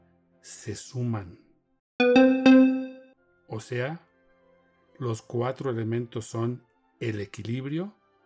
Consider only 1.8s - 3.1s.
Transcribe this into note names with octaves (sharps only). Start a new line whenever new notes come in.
B3
C4
C4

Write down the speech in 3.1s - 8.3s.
O sea, los cuatro elementos son el equilibrio,